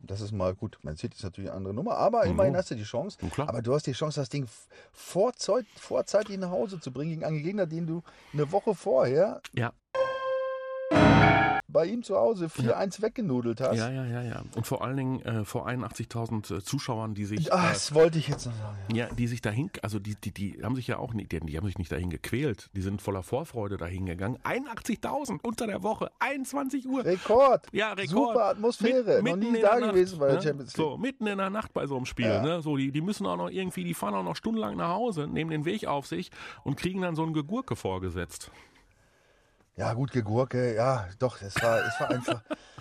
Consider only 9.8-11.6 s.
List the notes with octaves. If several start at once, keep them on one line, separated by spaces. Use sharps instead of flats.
C5
C#2 A2 C#3 E3 D#4 E4
F#5 G5 F6 G#6 C#7 D7